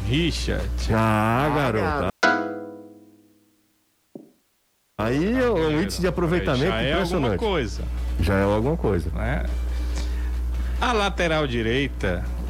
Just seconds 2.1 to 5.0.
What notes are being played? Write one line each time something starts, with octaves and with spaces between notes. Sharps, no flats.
G#2 B3 E4 B4 F5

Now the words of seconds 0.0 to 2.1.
Richard. Ah, ah garoto.